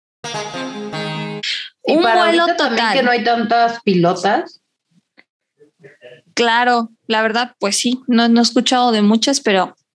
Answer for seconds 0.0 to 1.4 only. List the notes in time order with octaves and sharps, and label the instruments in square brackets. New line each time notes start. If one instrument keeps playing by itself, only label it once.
[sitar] A#3
G#3
[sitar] F3 [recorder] C4
[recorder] G#3
[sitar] D#3 [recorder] G#3
[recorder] C4
G#3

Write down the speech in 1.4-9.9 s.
Y un vuelo total. que no hay tantas pilotas. Claro, la verdad, pues sí, no, no he escuchado de muchas, pero